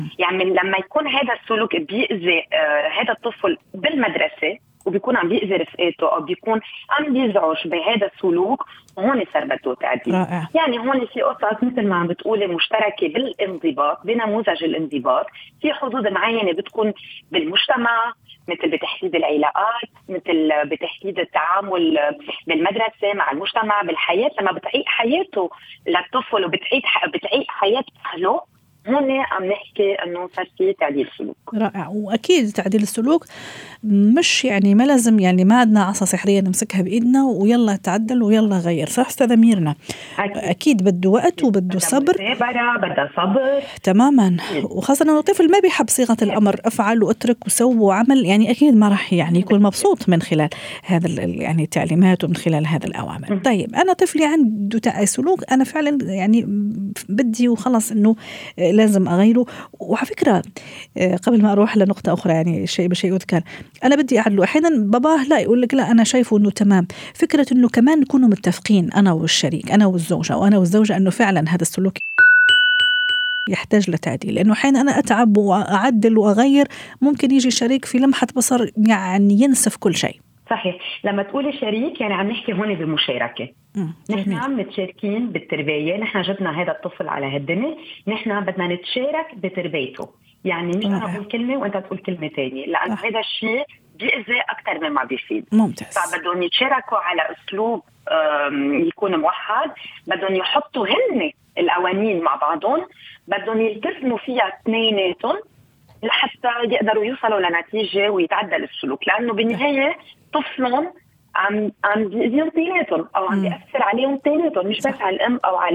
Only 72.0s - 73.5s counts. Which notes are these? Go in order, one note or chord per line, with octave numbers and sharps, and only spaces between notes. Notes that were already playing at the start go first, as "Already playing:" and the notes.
Already playing: E7
F#6
F#7
F#7
F#7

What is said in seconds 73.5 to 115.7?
يحتاج لتعديل. لأنه أحيانا أنا أتعب وأعدل وأغير. ممكن يجي الشريك في لمحة بصر يعني ينسف كل شيء. صحيح. لما تقولي شريك يعني عم نحكي هون بمشاركة. نحن عم متشاركين بالتربية. نحن جبنا هذا الطفل على هالدنيا. نحن بدنا نتشارك بتربيته. يعني مش أنا أقول كلمة وأنت تقول كلمة ثانية لأنه هذا الشيء بيأذي أكثر مما بيفيد. ممتاز. فبدهم يتشاركوا على أسلوب يكون موحد. بدهم يحطوا هن القوانين مع بعضهم. بدهم يلتزموا فيها اثنيناتهم لحتى يقدروا يوصلوا لنتيجة ويتعدل السلوك. لأنه بالنهاية طفلهم عم عم بيأذيهم اثنيناتهم أو عم بيأثر عليهم اثنيناتهم مش بس على الأم أو على